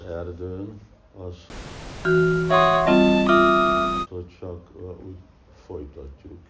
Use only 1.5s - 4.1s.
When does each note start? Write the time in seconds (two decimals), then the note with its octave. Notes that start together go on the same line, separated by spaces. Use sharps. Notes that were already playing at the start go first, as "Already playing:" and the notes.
2.05 E3 F#4 F6
2.51 C#5 E5 F#5 C6 D#6
2.87 G3 C4 F4 D#5 A5
3.29 F4 E5 D6 D#6 F6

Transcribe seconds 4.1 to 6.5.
hogy csak uh, úgy folytatjuk,